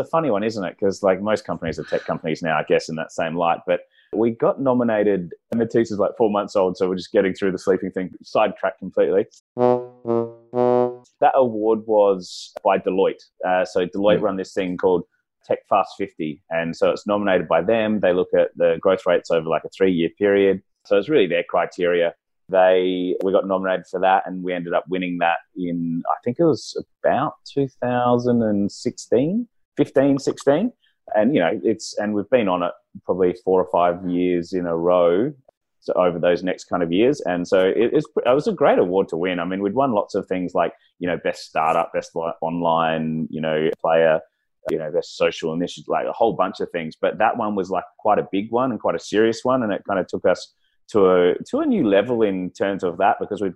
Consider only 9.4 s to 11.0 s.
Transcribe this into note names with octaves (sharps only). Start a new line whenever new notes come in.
B2
A#2
B2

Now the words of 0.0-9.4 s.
funny one, isn't it? Because like most companies are tech companies now, I guess in that same light, but. We got nominated, and Matisse is like four months old, so we're just getting through the sleeping thing, sidetracked completely.